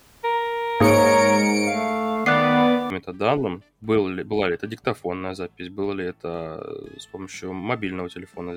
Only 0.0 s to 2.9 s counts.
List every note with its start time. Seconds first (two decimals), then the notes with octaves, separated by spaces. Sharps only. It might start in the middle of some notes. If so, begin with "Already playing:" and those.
0.24 A#4
0.80 G#2 A#3 D#4 G#4 C#5 C#7 D7
1.67 A3 F5
2.26 D#3 B3 D5 F#6 C7